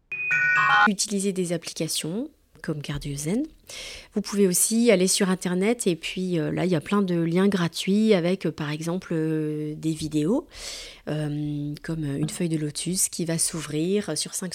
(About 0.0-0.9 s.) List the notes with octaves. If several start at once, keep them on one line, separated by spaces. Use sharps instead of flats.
D#7
F#6 A#6 D7
C6 C#6 D#6 G#6 E7
G#5 F6 F#6 G7